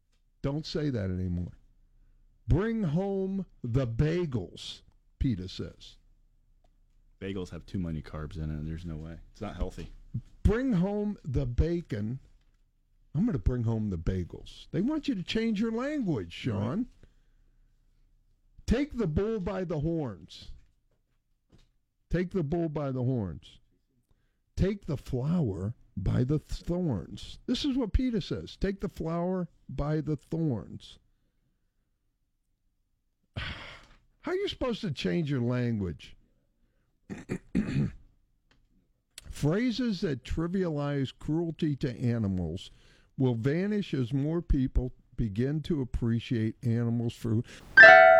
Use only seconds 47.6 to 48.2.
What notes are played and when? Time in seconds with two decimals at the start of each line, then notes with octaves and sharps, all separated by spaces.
47.77 G6
47.80 A6
47.83 E5
47.85 F6
47.88 F#5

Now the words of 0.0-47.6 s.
Don't say that anymore. Bring home the bagels, PETA says. Bagels have too many carbs in it. There's no way. It's not healthy. Bring home the bacon. I'm going to bring home the bagels. They want you to change your language, Sean. Take the bull by the horns. Take the bull by the horns. Take the flower by the thorns. This is what PETA says. Take the flower by the thorns. How are you supposed to change your language? Phrases that trivialize cruelty to animals will vanish as more people begin to appreciate animals for.